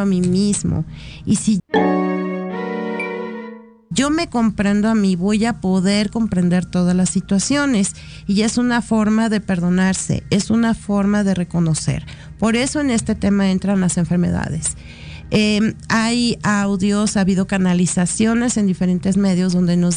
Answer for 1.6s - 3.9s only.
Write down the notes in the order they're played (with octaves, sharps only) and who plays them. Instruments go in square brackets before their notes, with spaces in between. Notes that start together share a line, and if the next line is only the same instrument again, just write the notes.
[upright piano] F#3 D4 F#5 [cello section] D#4 C#5 [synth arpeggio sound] A4 G#5
[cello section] A3 A#4 B4
[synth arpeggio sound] D7